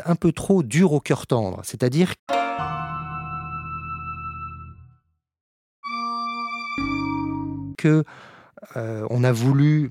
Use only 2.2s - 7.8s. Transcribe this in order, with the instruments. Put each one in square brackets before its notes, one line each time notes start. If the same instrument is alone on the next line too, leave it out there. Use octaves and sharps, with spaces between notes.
[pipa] A#3 F4 [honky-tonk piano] C#4 C#5 F5 [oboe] E6
[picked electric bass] E1 D#3 E3 [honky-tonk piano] F#5 C6 D6
[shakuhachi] A#3 [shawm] D6
[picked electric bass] G1 C#4 [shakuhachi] D#4